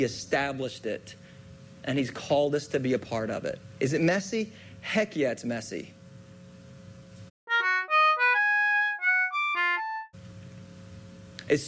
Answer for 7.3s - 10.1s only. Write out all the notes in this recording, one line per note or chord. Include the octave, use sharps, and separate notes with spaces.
A#4
F#4
D#5
B4
G#5
F#5
D6
F4
A5